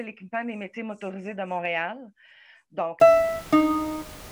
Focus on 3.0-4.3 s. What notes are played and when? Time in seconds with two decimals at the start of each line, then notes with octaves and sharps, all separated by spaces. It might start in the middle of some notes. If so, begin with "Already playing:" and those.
3.01 E5
3.52 D#4